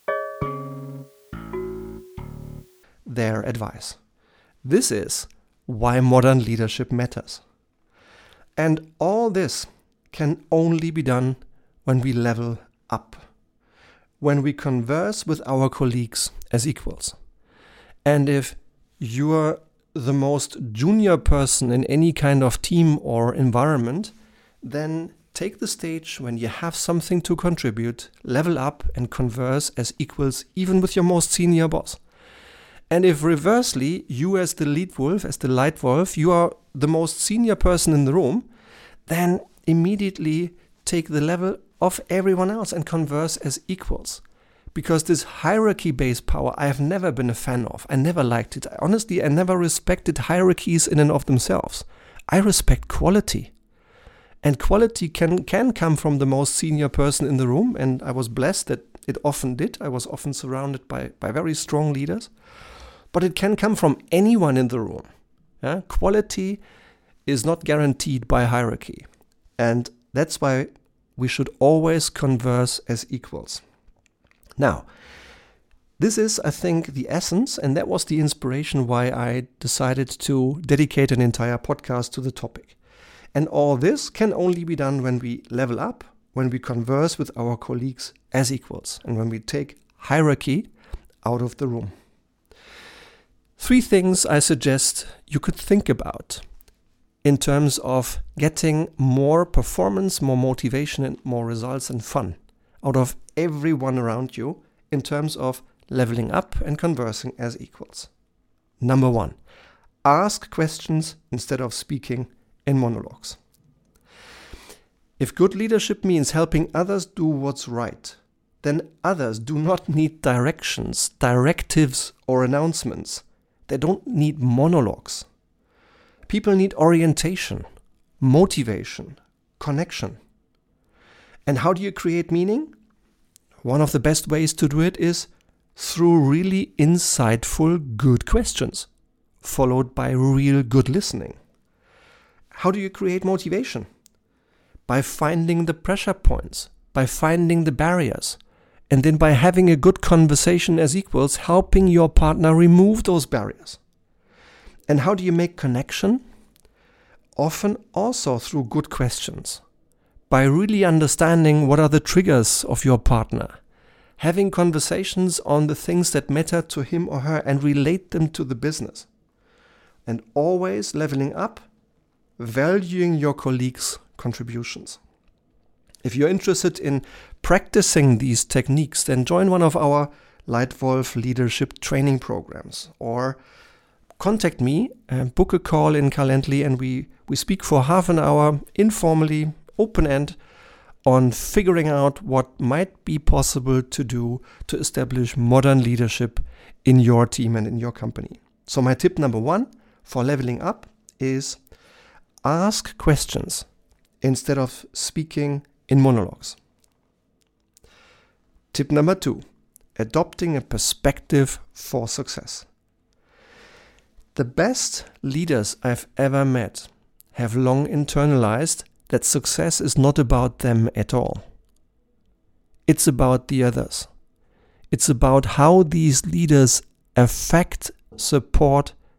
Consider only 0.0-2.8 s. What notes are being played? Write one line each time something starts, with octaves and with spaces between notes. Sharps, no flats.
G#4 C#5 D#5
C#3 C4 G#4
A1
F#4
D1